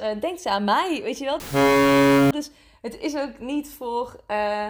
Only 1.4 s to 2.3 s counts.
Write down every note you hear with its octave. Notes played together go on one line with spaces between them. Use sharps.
C#3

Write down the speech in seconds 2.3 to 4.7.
Dus het is ook niet voor...